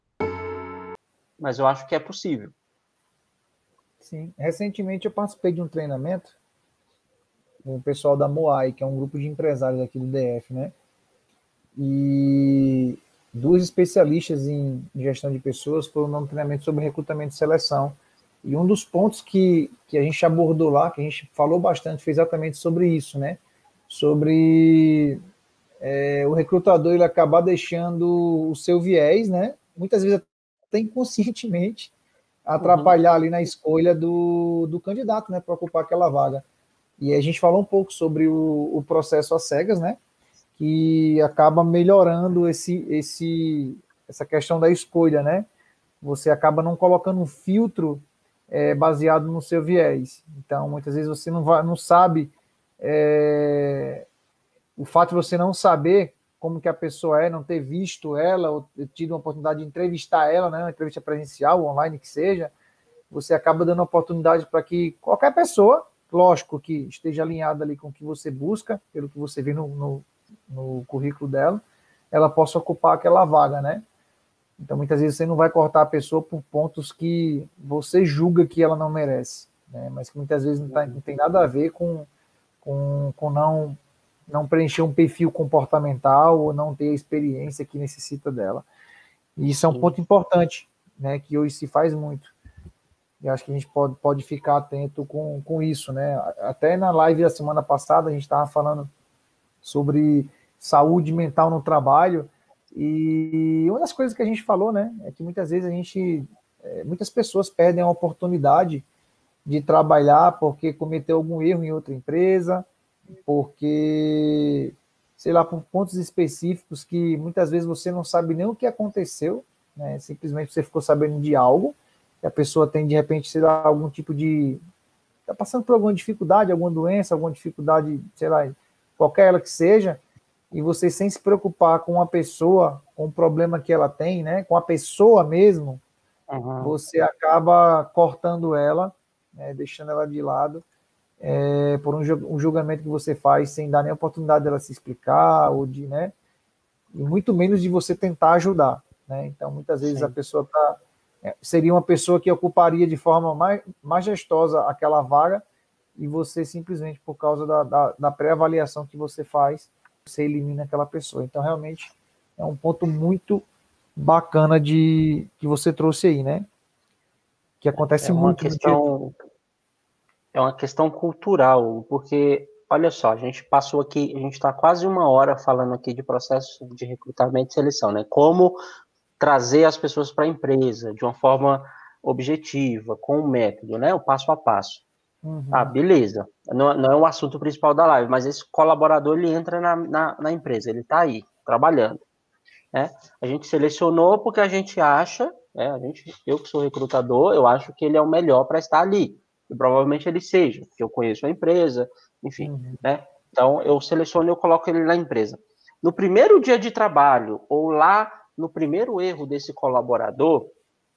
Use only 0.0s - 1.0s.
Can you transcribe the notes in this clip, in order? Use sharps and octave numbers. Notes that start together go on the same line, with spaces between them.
F#2 A4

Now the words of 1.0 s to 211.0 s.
mas eu acho que é possível. Sim, recentemente eu participei de um treinamento com o pessoal da Moai, que é um grupo de empresários aqui do DF, né? E duas especialistas em gestão de pessoas foram no treinamento sobre recrutamento e seleção. E um dos pontos que, que a gente abordou lá, que a gente falou bastante, foi exatamente sobre isso, né? Sobre é, o recrutador ele acabar deixando o seu viés, né? Muitas vezes até inconscientemente atrapalhar uhum. ali na escolha do, do candidato, né? Para ocupar aquela vaga. E a gente falou um pouco sobre o, o processo às cegas, né? Que acaba melhorando esse, esse, essa questão da escolha, né? Você acaba não colocando um filtro é, baseado no seu viés. Então, muitas vezes você não, vai, não sabe é, o fato de você não saber como que a pessoa é, não ter visto ela, ou tido uma oportunidade de entrevistar ela, né, uma entrevista presencial, online que seja, você acaba dando oportunidade para que qualquer pessoa, lógico que esteja alinhada ali com o que você busca, pelo que você vê no, no no currículo dela, ela possa ocupar aquela vaga, né? Então, muitas vezes você não vai cortar a pessoa por pontos que você julga que ela não merece, né? Mas que muitas vezes não, tá, não tem nada a ver com, com, com não, não preencher um perfil comportamental ou não ter a experiência que necessita dela. E isso é um ponto importante, né? Que hoje se faz muito. E acho que a gente pode, pode ficar atento com, com isso, né? Até na live da semana passada a gente estava falando sobre saúde mental no trabalho. E uma das coisas que a gente falou, né, é que muitas vezes a gente, é, muitas pessoas perdem a oportunidade de trabalhar porque cometeu algum erro em outra empresa, porque, sei lá, por pontos específicos que muitas vezes você não sabe nem o que aconteceu, né, simplesmente você ficou sabendo de algo, que a pessoa tem de repente, sei lá, algum tipo de. está passando por alguma dificuldade, alguma doença, alguma dificuldade, sei lá, qualquer ela que seja, e você sem se preocupar com a pessoa, com o problema que ela tem, né, com a pessoa mesmo, uhum. você acaba cortando ela, né, deixando ela de lado, é, por um, julgamento que você faz sem dar nem a oportunidade dela se explicar, ou de, né, e muito menos de você tentar ajudar, né, então muitas vezes Sim. a pessoa está é, seria uma pessoa que ocuparia de forma mais majestosa aquela vaga e você simplesmente, por causa da, da, da pré-avaliação que você faz, você elimina aquela pessoa. Então, realmente, é um ponto muito bacana de que você trouxe aí, né? Que acontece é muito. Questão, é uma questão cultural, porque, olha só, a gente passou aqui, a gente está quase uma hora falando aqui de processo de recrutamento e seleção, né? Como trazer as pessoas para a empresa de uma forma objetiva, com um método, né? O passo a passo. Uhum. Ah, beleza. Não, não, é o assunto principal da live, mas esse colaborador ele entra na, na, na empresa, ele está aí, trabalhando. Né? A gente selecionou porque a gente acha, né, a gente, eu que sou recrutador, eu acho que ele é o melhor para estar ali. E provavelmente ele seja, porque eu conheço a empresa, enfim. Uhum. Né? Então eu seleciono e eu coloco ele na empresa. No primeiro dia de trabalho, ou lá no primeiro erro desse colaborador,